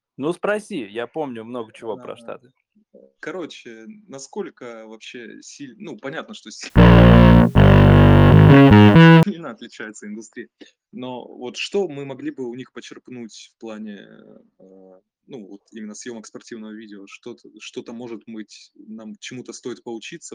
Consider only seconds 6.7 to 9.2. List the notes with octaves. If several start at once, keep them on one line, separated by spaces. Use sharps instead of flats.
A#1
G1
G#1
C#3
G#2
E3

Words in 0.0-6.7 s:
Ну, спроси, я помню много чего про Штаты. Короче, насколько вообще сильно, ну, понятно, что